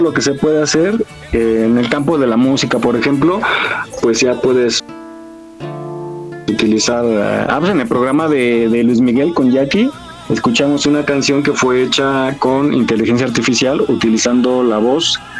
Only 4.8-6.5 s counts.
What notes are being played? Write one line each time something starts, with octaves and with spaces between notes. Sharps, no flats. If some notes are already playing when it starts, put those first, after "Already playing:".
Already playing: A#3 D4
E4
D3 F3 A3
F4